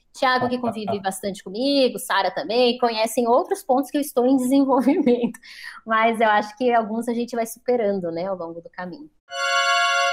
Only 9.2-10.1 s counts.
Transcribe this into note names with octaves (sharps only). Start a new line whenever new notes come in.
C#5 F5 F#6